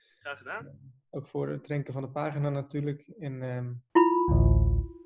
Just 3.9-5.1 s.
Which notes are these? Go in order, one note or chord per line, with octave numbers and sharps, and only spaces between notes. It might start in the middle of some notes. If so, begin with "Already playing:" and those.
E4 F4 B5
A1 D2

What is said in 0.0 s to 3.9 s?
Graag gedaan. ook voor het renken van de pagina natuurlijk. En